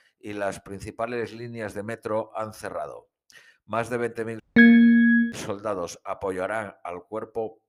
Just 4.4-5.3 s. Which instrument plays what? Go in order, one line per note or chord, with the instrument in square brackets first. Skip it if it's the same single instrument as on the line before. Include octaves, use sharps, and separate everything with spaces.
[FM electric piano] A#3 G#6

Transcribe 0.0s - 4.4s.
y las principales líneas de metro han cerrado. Más de 20.000